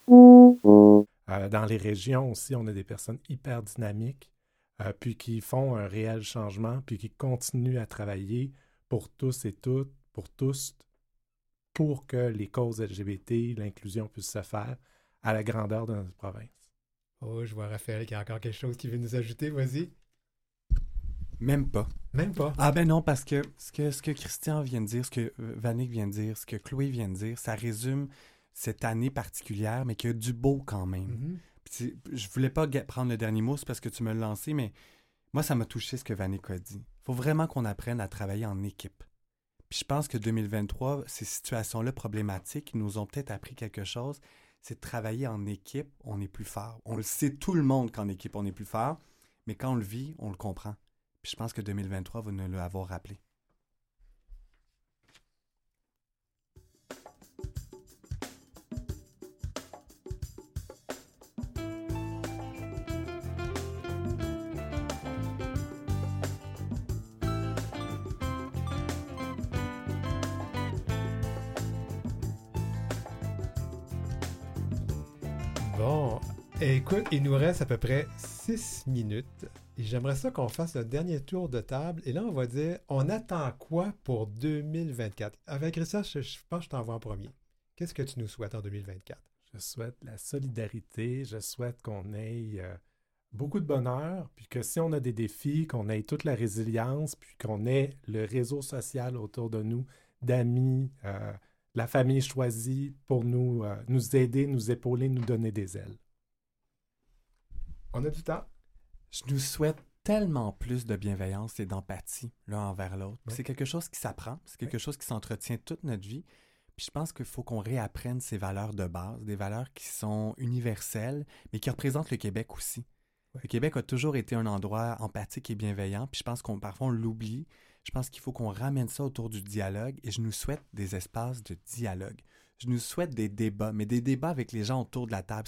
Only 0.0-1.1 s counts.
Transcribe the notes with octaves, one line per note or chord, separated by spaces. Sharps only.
B3
G#2